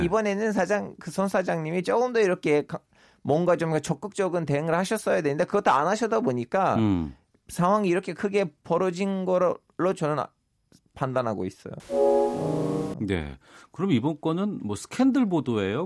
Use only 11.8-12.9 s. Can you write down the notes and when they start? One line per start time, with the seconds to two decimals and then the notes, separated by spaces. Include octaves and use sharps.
11.90 B3 F4 G#4 C#5
12.34 G2 C3 D#3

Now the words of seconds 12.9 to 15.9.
네. 그럼 이번 건은 뭐 스캔들 보도예요?